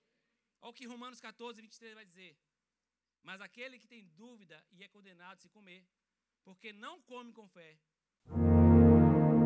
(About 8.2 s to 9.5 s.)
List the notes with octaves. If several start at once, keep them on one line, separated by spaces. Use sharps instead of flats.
F2 D#3 A#3